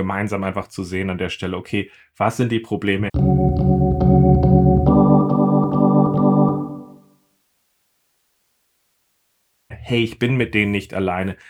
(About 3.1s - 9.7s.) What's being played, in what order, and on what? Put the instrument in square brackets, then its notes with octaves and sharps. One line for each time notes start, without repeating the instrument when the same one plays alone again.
[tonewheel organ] D2 C#3 F#3
D2 C#3 F#3
D2 C#3 F#3
D2 C#3 F#3
D3 G3 B3 D4
D3 G3 B3 D4
D3 G3 B3 D4
D3 G3 B3 D4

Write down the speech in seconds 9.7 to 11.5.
Hey, ich bin mit denen nicht alleine.